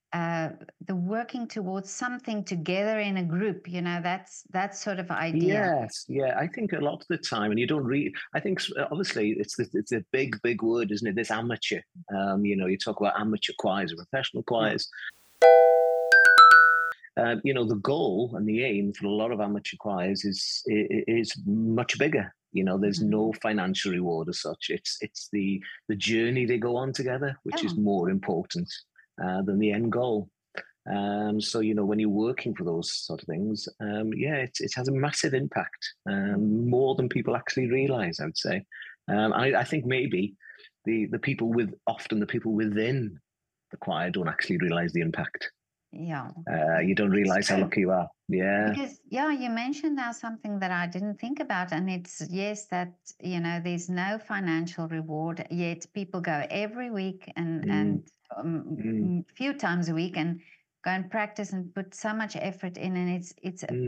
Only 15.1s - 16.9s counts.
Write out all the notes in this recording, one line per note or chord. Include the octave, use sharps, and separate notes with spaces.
B4 E5 G5
G6
F#6
E6
F#6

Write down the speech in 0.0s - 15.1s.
uh, the working towards something together in a group you know that's that sort of idea. Yes yeah i think a lot of the time and you don't read i think obviously it's it's a big big word isn't it? This amateur um, you know you talk about amateur choirs or professional choirs.